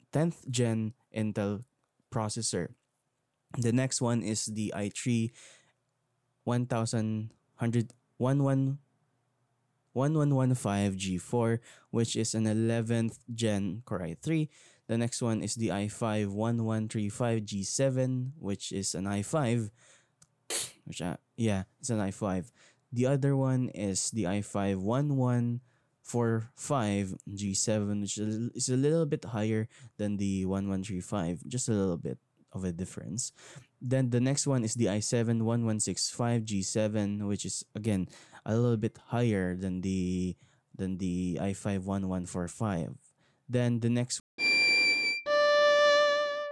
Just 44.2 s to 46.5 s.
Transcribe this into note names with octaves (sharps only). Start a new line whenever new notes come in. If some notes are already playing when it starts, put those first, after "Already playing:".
D7
D5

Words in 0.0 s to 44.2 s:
10th gen Intel processor. The next one is the i3 1100 1115G4, which is an 11th gen Core i3. The next one is the i5 1135G7, which is an i5. Which, uh, yeah, it's an i5. The other one is the i5 1145G7, which is a little bit higher than the 1135, just a little bit of a difference. Then the next one is the i7 1165G7, which is again a little bit higher than the than the i5 1145. Then the next